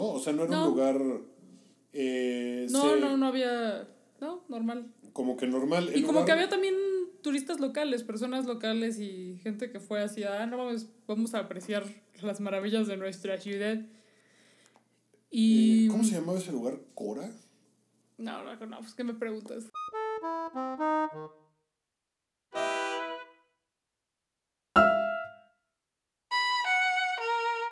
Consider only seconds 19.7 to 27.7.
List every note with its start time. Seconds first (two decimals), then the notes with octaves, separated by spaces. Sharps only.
19.75 D#6
19.93 A4
20.23 E4
20.55 C4
20.79 D#4
21.14 D#3
22.55 E4 G4 B4 D#5 E5
24.76 E5 F5 E6 F6
26.32 B5
26.67 F#5
27.20 A#4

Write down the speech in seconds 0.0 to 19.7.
O sea, no era No. un lugar... eh, No, se- no, no había. No, normal. Como que normal. Y como lugar- que había también turistas locales, personas locales y gente que fue así, ah, no mames, vamos a apreciar las maravillas de nuestra ciudad. Y. Eh, ¿Cómo se llamaba ese lugar? ¿Cora? No, no, no, pues ¿qué me preguntas?